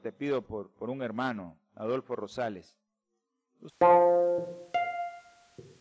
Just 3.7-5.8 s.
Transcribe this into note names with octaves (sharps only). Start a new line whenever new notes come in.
F3
F5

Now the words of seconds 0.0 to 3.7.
te pido por, por un hermano, Adolfo Rosales, Tú